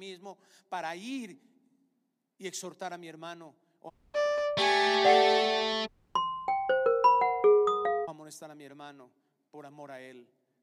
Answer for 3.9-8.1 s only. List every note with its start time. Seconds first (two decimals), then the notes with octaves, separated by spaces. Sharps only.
4.15 D5
4.58 A3 G4 G#5
5.05 A4 D5 F#5
6.15 C6
6.48 G5
6.69 C5
6.86 A#4
7.04 B5
7.21 F#5
7.44 G#4
7.67 D#6
7.85 F5